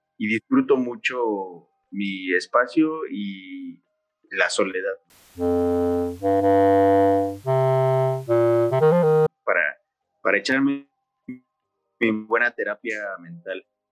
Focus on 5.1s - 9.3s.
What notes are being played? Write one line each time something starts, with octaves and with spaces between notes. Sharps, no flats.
F2
G2
G2
C3
A#2
C3
D#3
F3
D#3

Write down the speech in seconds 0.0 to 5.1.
y disfruto mucho mi espacio y la soledad